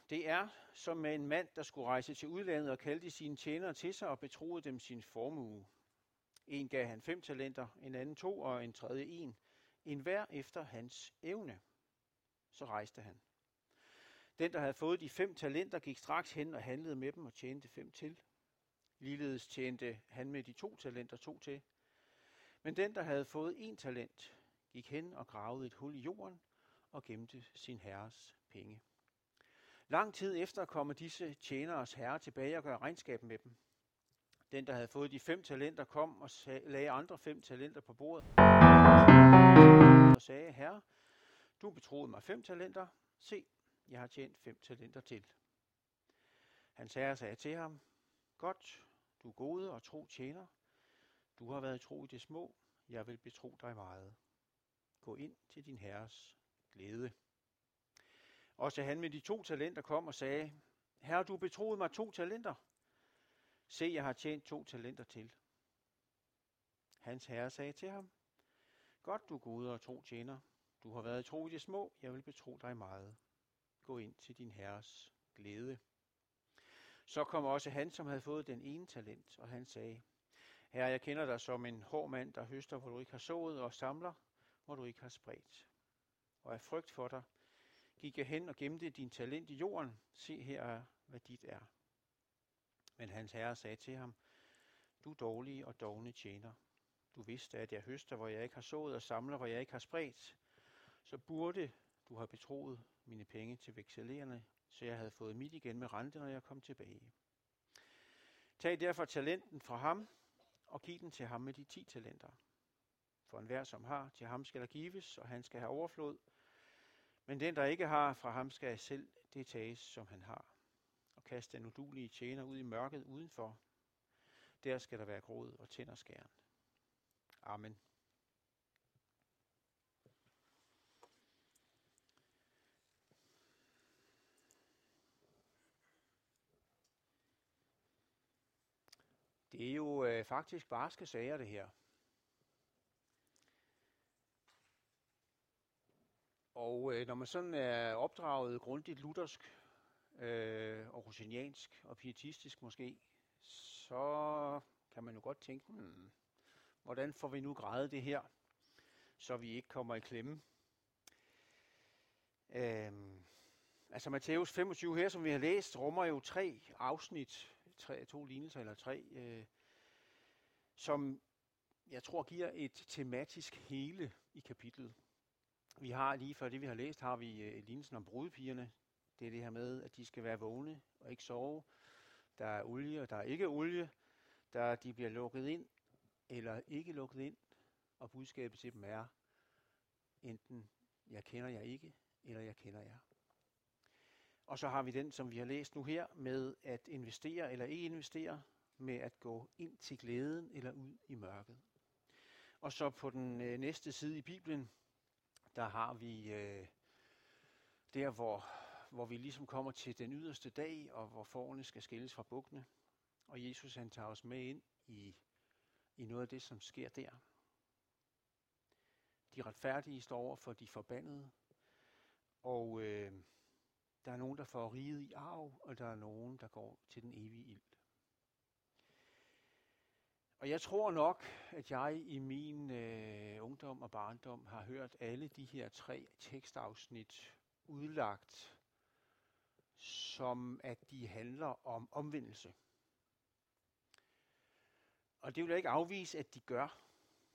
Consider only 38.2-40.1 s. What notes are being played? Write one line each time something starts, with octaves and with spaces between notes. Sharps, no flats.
F#1
E2
F#1
C3
F#3
D#3
C3